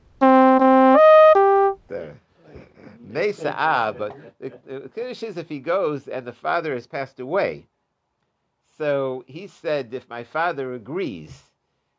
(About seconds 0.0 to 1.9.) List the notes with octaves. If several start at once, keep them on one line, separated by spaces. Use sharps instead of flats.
C4
C4
D#5
G4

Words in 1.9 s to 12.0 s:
so, it. Mesa ah, but the, the chiddush is if he goes and the father has passed away. So he said, if my father agrees,